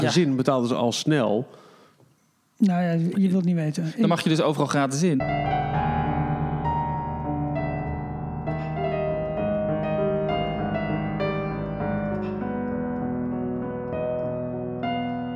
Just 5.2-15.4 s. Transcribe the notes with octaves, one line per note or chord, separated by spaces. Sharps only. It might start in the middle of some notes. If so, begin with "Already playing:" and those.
Already playing: E1 D3 E5
F5
E1 G5
F#5
D#2 G#5
D3
E1
E1 A#5
D#2
D3
E1 E5
E1
D#2
D#3 E5
G3 F5
E5
D#5
A1
G#2 D#5
D#3
D#5
G3
A1 F5
G#2
E5
D#3
G3 D5
A1
G#2
F#3
B3
E2
B2
F#3
B3
E2 D#5
B2
F#3
B3 F5